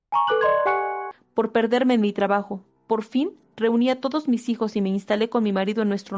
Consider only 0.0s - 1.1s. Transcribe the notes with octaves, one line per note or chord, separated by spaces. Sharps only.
G#5 A#5 C#6
A4 B4 D6 F#6 F#7
D5 D#5 C6 G#6
G4 F#5 G#5 C#6 F#6 C#7